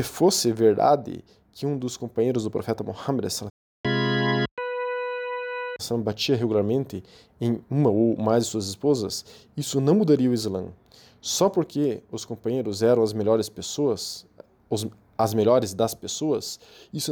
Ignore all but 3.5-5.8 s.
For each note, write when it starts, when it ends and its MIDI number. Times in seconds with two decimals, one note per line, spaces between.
3.85 4.45 48
3.85 4.45 56
3.85 4.45 65
3.85 4.45 83
3.85 4.45 92
4.58 5.76 71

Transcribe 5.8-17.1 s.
batia regularmente em uma ou mais de suas esposas, isso não mudaria o Islã. Só porque os companheiros eram as melhores pessoas, os, as melhores das pessoas, isso